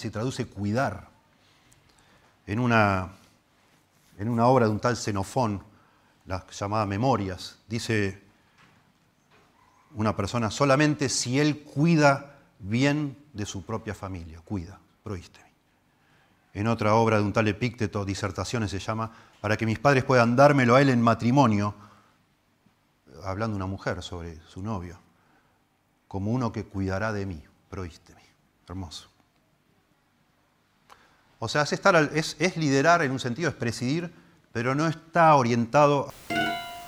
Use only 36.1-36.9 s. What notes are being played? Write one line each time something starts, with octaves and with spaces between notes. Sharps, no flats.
F5
F#5
F5
B5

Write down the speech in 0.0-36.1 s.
se traduce cuidar. En una, en una obra de un tal Xenofón, la llamada Memorias, dice una persona, solamente si él cuida bien de su propia familia, cuida, proísteme. En otra obra de un tal Epícteto, Disertaciones se llama, para que mis padres puedan dármelo a él en matrimonio, hablando una mujer sobre su novio, como uno que cuidará de mí proísteme. Hermoso. O sea, es, estar es, liderar en un sentido, es presidir, pero no está orientado